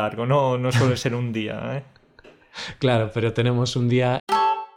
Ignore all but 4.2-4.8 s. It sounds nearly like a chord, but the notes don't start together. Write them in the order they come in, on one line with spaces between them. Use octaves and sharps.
G4 A4 C#5